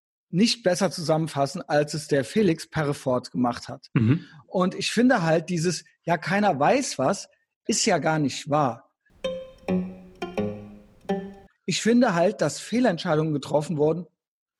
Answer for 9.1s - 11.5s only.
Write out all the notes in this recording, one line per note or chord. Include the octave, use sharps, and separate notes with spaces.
C5
F#2
F4
G#2
G3